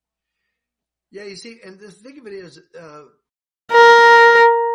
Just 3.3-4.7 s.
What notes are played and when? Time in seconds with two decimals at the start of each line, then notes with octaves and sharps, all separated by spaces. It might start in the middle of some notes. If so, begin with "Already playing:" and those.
3.72 A#4